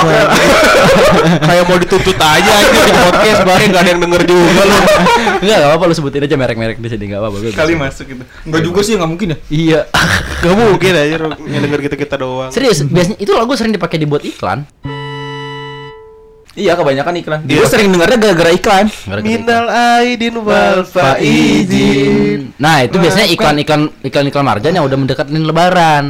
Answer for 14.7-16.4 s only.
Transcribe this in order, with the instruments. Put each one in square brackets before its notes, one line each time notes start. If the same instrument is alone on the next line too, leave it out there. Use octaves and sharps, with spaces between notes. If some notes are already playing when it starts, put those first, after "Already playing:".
[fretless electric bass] C#3 C#4 [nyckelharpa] A4 B5